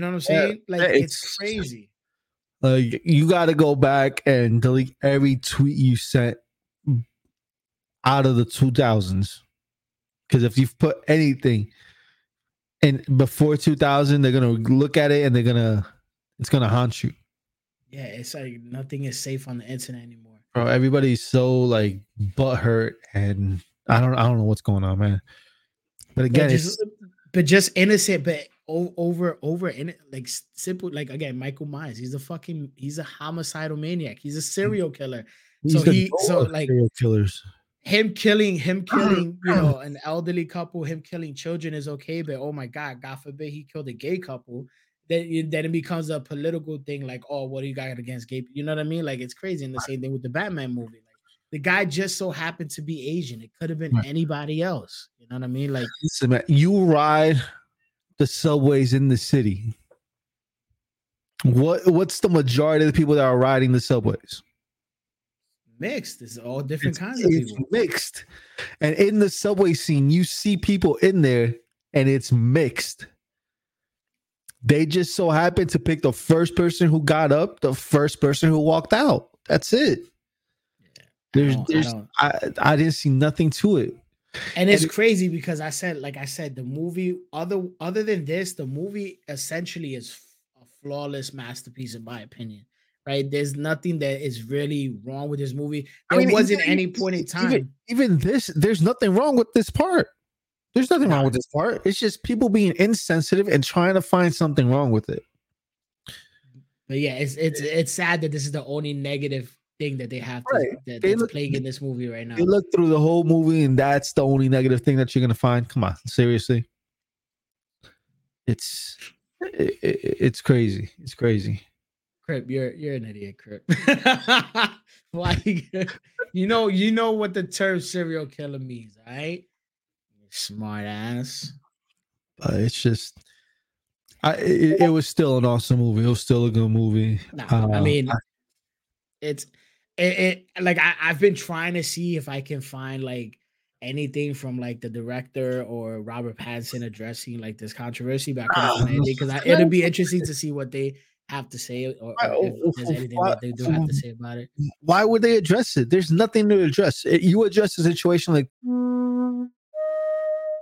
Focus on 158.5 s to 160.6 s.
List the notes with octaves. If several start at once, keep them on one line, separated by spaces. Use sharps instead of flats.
B3
D#5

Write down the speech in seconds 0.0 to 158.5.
know what I'm Yeah, saying? Like it's, it's- crazy. Like you got to go back and delete every tweet you sent out of the 2000s. Because if you've put anything in before 2000, they're gonna look at it and they're gonna it's gonna haunt you. Yeah, it's like nothing is safe on the internet anymore. Bro, everybody's so like butthurt and I don't I don't know what's going on, man. But But again, just, it's, but just innocent, but over over in it, like simple, like again, Michael Myers. He's a fucking he's a homicidal maniac. He's a serial killer. he's so he- so, like- serial killers. Him killing him killing you know an elderly couple, him killing children is okay, but oh my god, God forbid he killed a gay couple. Then then it becomes a political thing. Like oh, what do you got against gay? You know what I mean? Like it's crazy. And the same thing with the Batman movie. Like the guy just so happened to be Asian. It could have been anybody else. You know what I mean? Like Listen, man, you ride the subways in the city. What what's the majority of the people that are riding the subways? mixed. It's all different It's, kinds of it's people. mixed. And in the subway scene, you see people in there and it's mixed. They just so happened to pick the first person who got up, the first person who walked out. That's it. There's, I there's, don't- I, I didn't see nothing to it. And it's and crazy because I said, like I said, the movie other other than this, the movie essentially is a flawless masterpiece in my opinion. Right? There's nothing that is really wrong with this movie. I There mean, wasn't even- any point in time. Even, even this, there's nothing wrong with this part. There's nothing wrong with this part. It's just people being insensitive and trying to find something wrong with it. But yeah, it's it's it's sad that this is the only negative thing that they have to, Right. that, They that's look- playing in this movie right now. You look through the whole movie, and that's the only negative thing that you're gonna find. Come on, seriously. It's it, it- it's crazy. It's crazy. Crip, you're you're an idiot, Crip. You- You know you know what the term serial killer means, right? Smart ass. But it's just, I it, it was still an awesome movie. It was still a good movie. No, I Uh, mean, it's it, it like I, I've been trying to see if I can find like anything from like the director or Robert Pattinson addressing like this controversy, but I couldn't find anything because it'll be interesting to see what they have to say or, or if there's anything that they do have to say about it. why would they address it? There's nothing to address. It- You address a situation like